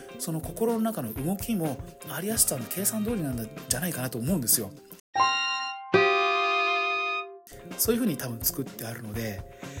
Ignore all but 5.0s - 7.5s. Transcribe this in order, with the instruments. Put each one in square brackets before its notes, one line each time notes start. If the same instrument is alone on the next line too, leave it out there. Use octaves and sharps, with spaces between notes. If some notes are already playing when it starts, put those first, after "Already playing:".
[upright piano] G5 C6 [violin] F6 A#6
[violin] F4 [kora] G4 [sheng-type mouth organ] D#6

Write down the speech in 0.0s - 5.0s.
その心の中の動きもアリアスターの計算通りなんじゃないかなと思うんですよ。